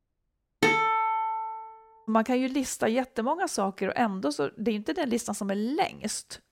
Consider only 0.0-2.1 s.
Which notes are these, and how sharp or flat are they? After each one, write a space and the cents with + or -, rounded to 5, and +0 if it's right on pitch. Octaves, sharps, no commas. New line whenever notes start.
A4 +15